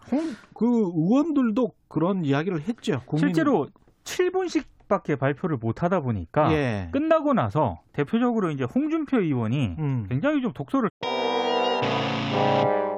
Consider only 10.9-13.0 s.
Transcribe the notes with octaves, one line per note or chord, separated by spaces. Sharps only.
C2 B3 A#4
A2 C#3
G#2 G3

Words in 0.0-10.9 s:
홍, 그 의원들도 그런 이야기를 했죠. 국민- 실제로 7분씩 밖에 발표를 못 하다 보니까 예. 끝나고 나서 대표적으로 이제 홍준표 의원이 음. 굉장히 좀 독소를